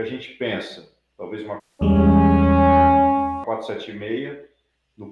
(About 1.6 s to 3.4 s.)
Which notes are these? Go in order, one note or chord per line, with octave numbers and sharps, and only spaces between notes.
E2 G3 G#3 C#4